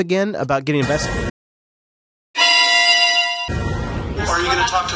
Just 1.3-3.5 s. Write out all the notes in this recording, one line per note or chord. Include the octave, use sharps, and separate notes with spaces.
F5 B5